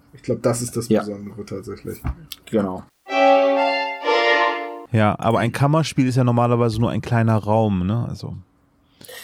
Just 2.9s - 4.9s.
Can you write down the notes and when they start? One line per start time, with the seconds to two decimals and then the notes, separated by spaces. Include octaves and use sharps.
3.09 C#4 G4 E5 G5
3.56 F5 A5
4.03 D4 F4 A4 A#4 D5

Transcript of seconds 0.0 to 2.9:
Ich glaube, das ist das Ja. Besondere tatsächlich. Genau.